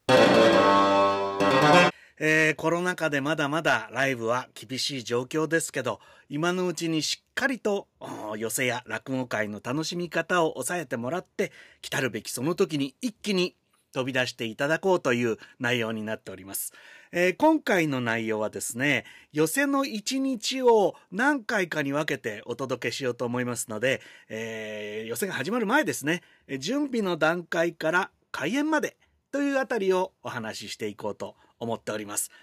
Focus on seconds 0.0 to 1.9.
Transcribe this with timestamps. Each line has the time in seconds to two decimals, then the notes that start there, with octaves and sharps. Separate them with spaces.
0.09 B2
0.17 A2
0.26 G2
0.34 A2
0.53 G2
1.40 G2
1.51 C3
1.62 D3
1.73 F3